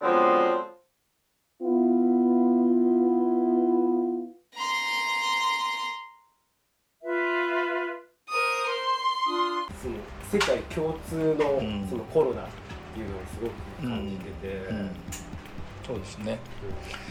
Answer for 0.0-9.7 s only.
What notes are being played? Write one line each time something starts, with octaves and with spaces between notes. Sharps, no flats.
D3 F3 F#3 G#3 B3 C4
B3 E4 F4
A#5 C6
F4 B4 E5
A#4 C5 D#6
C6
D4 F4 D#6